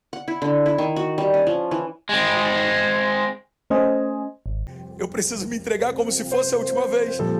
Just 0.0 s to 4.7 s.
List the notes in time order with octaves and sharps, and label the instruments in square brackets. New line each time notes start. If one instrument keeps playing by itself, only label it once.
[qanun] F#5
E4
D3
E4
D#3
F#4
G3
C#4
F3
E3
[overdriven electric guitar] G#3 C4
[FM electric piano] A3 C#4 C5 D#5 G#5
G#1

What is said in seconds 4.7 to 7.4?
eu preciso me entregar como se fosse a última vez,